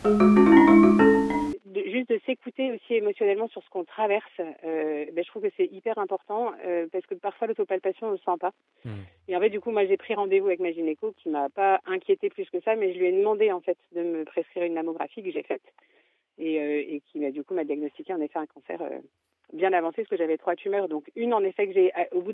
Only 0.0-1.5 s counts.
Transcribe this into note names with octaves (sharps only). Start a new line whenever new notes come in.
G#3 G#4
G#3 F#4
C#4 F#4
E4
C#4 D4
G#3 E4
G#3 F#4
C#4 A4
C#4
D4